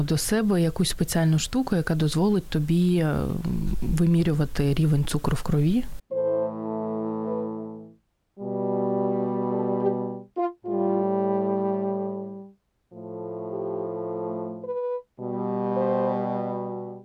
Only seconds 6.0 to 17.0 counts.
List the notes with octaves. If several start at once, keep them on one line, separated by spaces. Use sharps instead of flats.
A2 E3 A3 C5
B4
B2 G3
A4
G4
F4
A2 G3 F4
A2 F3 A3
G4
B4
B2 G3
C5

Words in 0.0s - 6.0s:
до себе якусь спеціальну штуку, яка дозволить тобі вимірювати рівень цукру в крові?